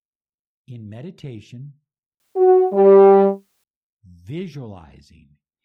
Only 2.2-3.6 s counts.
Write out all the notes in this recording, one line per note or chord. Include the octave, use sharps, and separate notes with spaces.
F#4
G3